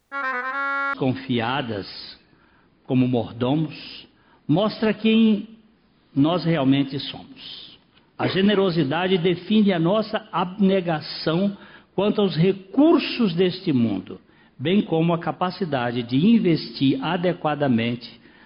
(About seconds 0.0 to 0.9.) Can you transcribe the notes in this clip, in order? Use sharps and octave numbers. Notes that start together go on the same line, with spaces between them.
C#4
C4
B3
C4
C#4